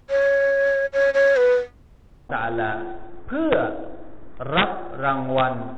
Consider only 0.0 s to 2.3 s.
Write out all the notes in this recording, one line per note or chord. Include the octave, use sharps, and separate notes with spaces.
C#5
C#5
C#5
B4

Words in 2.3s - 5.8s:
อัลลาเพื่อรับรางวัล